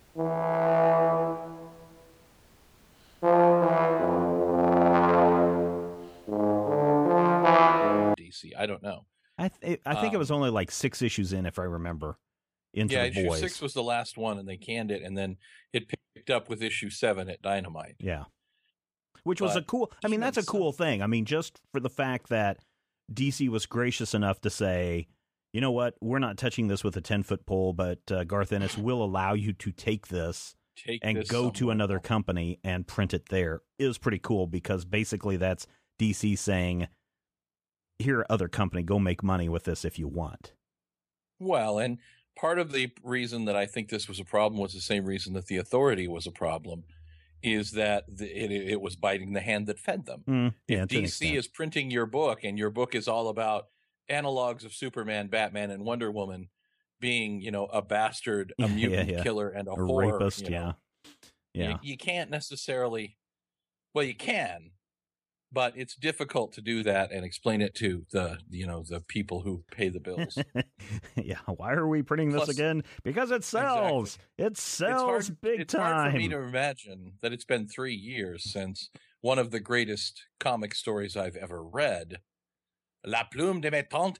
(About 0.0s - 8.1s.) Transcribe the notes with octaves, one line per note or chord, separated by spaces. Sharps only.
E3
F3
E3
F2
F2
G#2
D3
F3
E3
G#2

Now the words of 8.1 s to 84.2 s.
DC. I don't know. I th- I think it Um, was only like six issues in, if I remember, into yeah, issue boys. six was the last one, and they canned it, and then it picked up with issue seven at Dynamite. Yeah. Which was a But cool I mean that's a cool thing. I mean just for the fact that DC was gracious enough to say, "You know what? We're not touching this with a 10-foot pole, but uh, Garth Ennis will allow you to take this Take and this go to another company and print it there." Is pretty cool because basically that's DC saying, "Here other company, go make money with this if you want." Well, and part of the reason that I think this was a problem was the same reason that the authority was a problem, is that the, it, it was biting the hand that fed them. Mm, yeah, if DC is printing your book and your book is all about analogs of Superman, Batman, and Wonder Woman being, you know, a bastard, a mutant yeah. killer, and a, a whore, rapist, you know, yeah, yeah. you, you can't necessarily. Well, you can, but it's difficult to do that and explain it to the you know the people who pay the bills. yeah. Why are we printing this again? Because it sells. It sells big it's time. hard for me to imagine that it's been three years since one of the greatest comic stories I've ever read, La plume de mes tantes